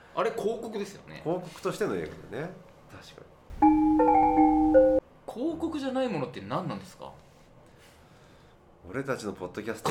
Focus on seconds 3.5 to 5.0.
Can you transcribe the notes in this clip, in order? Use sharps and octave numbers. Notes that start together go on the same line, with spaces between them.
D#4 G#5
B4 A5
G#5
G5
G#5
D#4 G5
C5